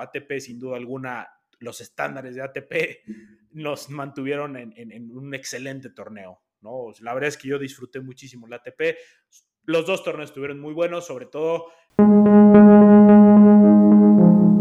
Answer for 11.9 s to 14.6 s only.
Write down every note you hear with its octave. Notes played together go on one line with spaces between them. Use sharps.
G#3
G#3
G#3
G#3
G#3
G#3
D#4
G#3
F3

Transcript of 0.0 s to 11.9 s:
ATP, sin duda alguna, los estándares de ATP nos mantuvieron en, un excelente torneo. ¿no? La verdad es que yo disfruté muchísimo el ATP. Los dos torneos estuvieron muy buenos, sobre todo